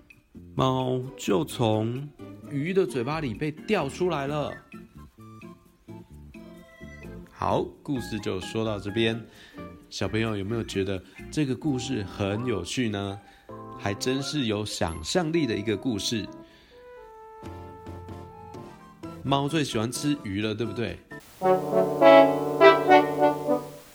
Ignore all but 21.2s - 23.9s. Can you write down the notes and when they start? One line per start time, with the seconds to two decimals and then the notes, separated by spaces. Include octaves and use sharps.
21.42 F#2 D3 F#3
21.71 F#3 A3
22.01 C#4 E4
22.59 E4 G4
22.88 D4 F#4
23.18 D4 F#4
23.46 B3 D4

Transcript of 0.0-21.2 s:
猫就从鱼的嘴巴里被钓出来了。好，故事就说到这边，小朋友有没有觉得这个故事很有趣呢？还真是有想象力的一个故事。猫最喜欢吃鱼了，对不对？